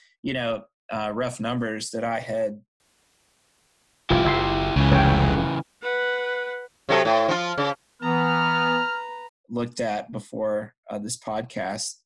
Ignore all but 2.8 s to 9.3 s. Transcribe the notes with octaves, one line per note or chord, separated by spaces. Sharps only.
F1 C2 G#2 E4 F4 G4 D6
F#1 E5 C6
C#2 C#3 E3
F1 F2 C#5 G5
B4 F#5
C3 F#3 A4
A2
F3 F4
C#3
E3 B3 B4 A#5 F6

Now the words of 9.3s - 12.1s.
looked at before uh, this podcast.